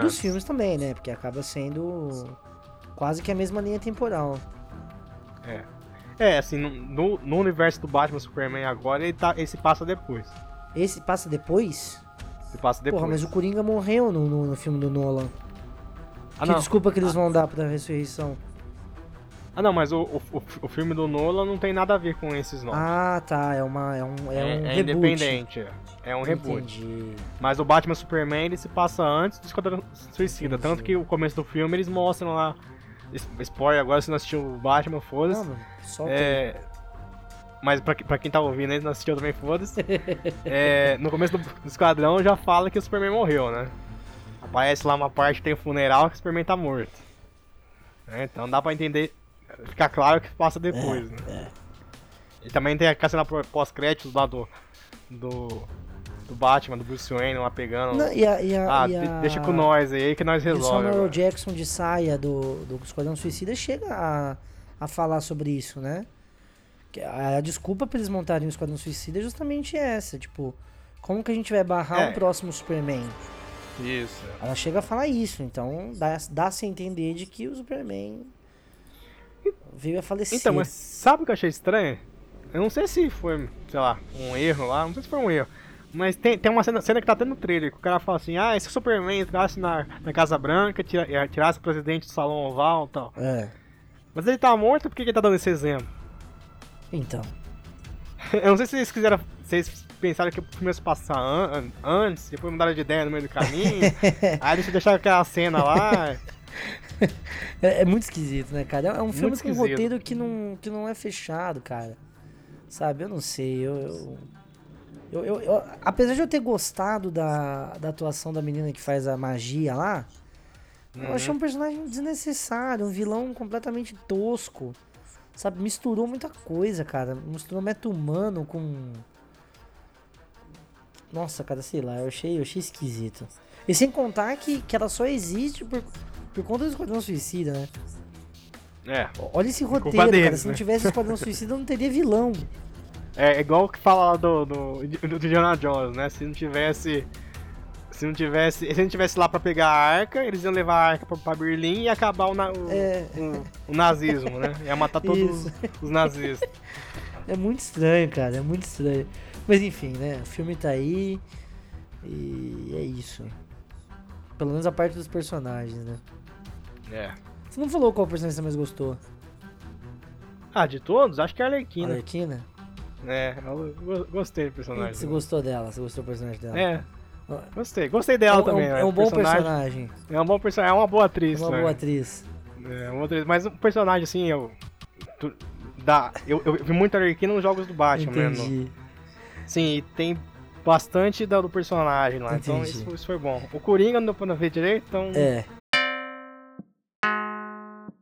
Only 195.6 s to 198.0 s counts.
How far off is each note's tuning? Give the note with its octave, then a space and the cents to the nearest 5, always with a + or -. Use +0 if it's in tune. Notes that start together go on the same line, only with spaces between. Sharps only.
C4 +0 D5 +0 F#5 -40
G#3 +25 F#4 +0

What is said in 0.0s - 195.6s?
dos filmes também, né? Porque acaba sendo quase que a mesma linha temporal. É. É, assim, no, no, universo do Batman Superman agora, ele, tá, ele se passa depois. Esse passa depois? Se passa depois. Porra, mas o Coringa morreu no, no, no filme do Nolan. ah, que não. desculpa que eles vão dar pra ressurreição. ah, não, mas o, o, o, filme do Nolan não tem nada a ver com esses nomes. Ah, tá. É, uma, é um, é um é, reboot. independente. é. É um reboot. Entendi. Mas o Batman Superman ele se passa antes do Esquadrão Suicida. Entendi. Tanto que o começo do filme eles mostram lá. Spoiler agora, se não assistiu o Batman, foda-se. É, mas pra, pra quem tá ouvindo aí, não assistiu também, foda-se. é, no começo do, do esquadrão já fala que o Superman morreu, né? Aparece lá uma parte que tem um funeral que o Superman tá morto. É, então dá pra entender, ficar claro o que passa depois, É, né? E também tem a cena pós-créditos lá do, do. Do Batman, do Bruce Wayne lá pegando. Não, e a, e a, ah, e a- deixa com nós aí que nós E o resolvemos. Samuel agora. Jackson de saia do, do Esquadrão Suicida chega a, a falar sobre isso, né? A, a desculpa pra eles montarem o Esquadrão Suicida é justamente essa, tipo, como que a gente vai barrar É. um próximo Superman? Isso. Ela chega a falar isso, então dá- dá-se a entender de que o Superman veio a falecer. Então, mas sabe o que eu achei estranho? Eu não sei se foi, sei lá, um erro lá, não sei se foi um erro. Mas tem, tem uma cena, cena que tá até no trailer, que o cara fala assim, ah, e se o Superman entrasse na, na Casa Branca, tira, eh, tirasse o presidente do Salão Oval e tal. É, Mas ele tá morto, por que que ele tá dando esse exemplo? então. Eu não sei se vocês quiseram. Vocês pensaram que o filme ia se passar an- an- antes, depois mudaram de ideia no meio do caminho. aí eles deixaram aquela cena lá. É, é muito esquisito, né, cara? É um filme com um roteiro que não, que não é fechado, cara. Sabe, eu não sei, eu... eu... eu- eu- eu- apesar de eu ter gostado da, da atuação da menina que faz a magia lá, eu achei um personagem desnecessário, um vilão completamente tosco. Sabe, misturou muita coisa, cara. Misturou meta humano com. Nossa, cara, sei lá, eu achei, eu achei esquisito. E sem contar que, que ela só existe por, por conta do Esquadrão Suicida, né? É. Olha esse roteiro, cara. deles, Se não né? tivesse Esquadrão Suicida, não teria vilão. É igual o que fala lá do, do, do, Indiana Jones, né? Se não tivesse. Se não tivesse. Se não tivesse lá pra pegar a arca, eles iam levar a arca pra, pra Berlim e acabar o, o, É. o- o nazismo, né? Ia matar todos os, os nazistas. É muito estranho, cara. É muito estranho. Mas enfim, né? O filme tá aí. E é isso. Pelo menos a parte dos personagens, né? É. Você não falou qual personagem você mais gostou? Ah, de todos? Acho que é a Arlequina. Arlequina? É, eu go- gostei do personagem. Você gostou dela? Você gostou do personagem dela? É, gostei. Gostei É dela um, também. é um- né? é um bom personagem. É um bom personagem. É uma boa É atriz. uma né? boa atriz. É, uma boa atriz. Mas um personagem assim, eu. tu- dá, eu, eu vi muito Arlequina nos jogos do Batman, né? Entendi. Sim, e tem bastante da- do personagem lá. Então Entendi. isso, isso foi bom. O Coringa não deu pra ver direito, então É.